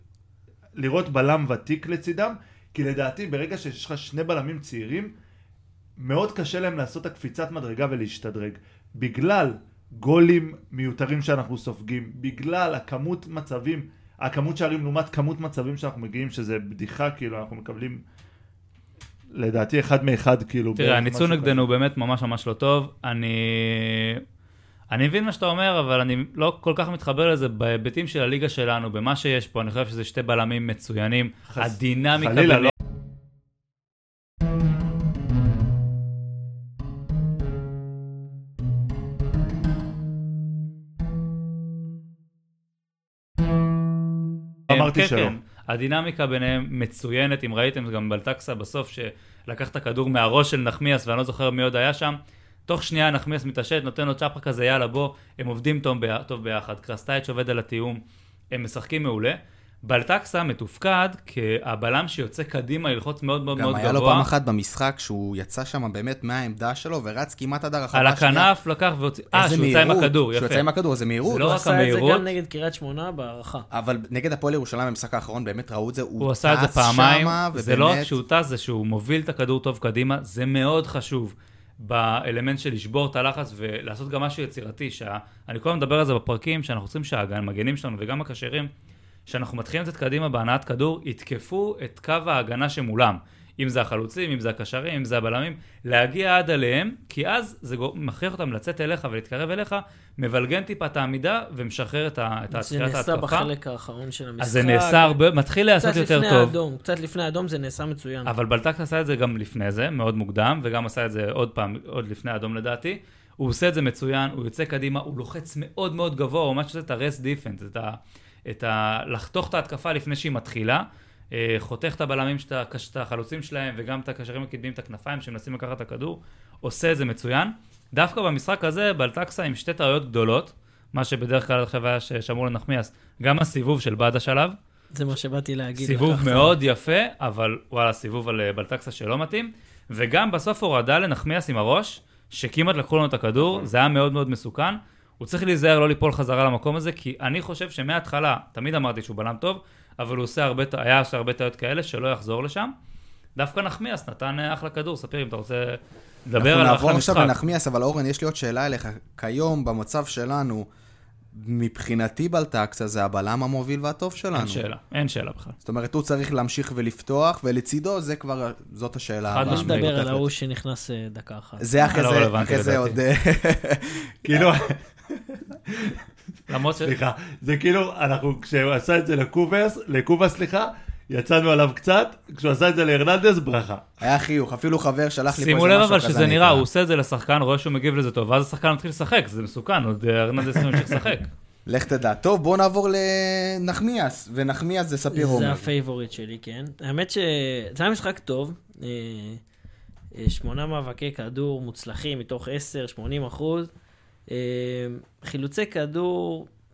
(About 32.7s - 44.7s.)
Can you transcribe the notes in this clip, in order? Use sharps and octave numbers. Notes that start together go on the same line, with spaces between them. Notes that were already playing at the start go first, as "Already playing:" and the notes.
C#3
E3
D#3
E3
D#3
C#3
B2
A2
B2
C#3
D#3
C#3
B2
C#3
C#3
D#3
E3
D#3
D#3
E3
E3